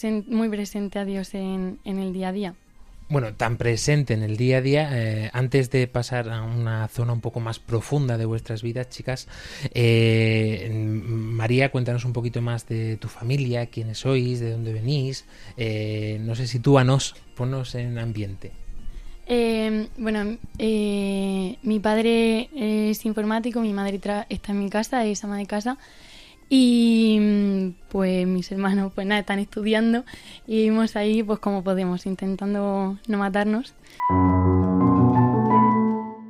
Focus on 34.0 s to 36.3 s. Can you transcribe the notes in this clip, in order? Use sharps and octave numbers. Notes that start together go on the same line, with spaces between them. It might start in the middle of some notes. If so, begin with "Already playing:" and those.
Already playing: B5
F#2
F#2
F#3
F#2
B2 C6
B2
B2 A5
A3
A3 B5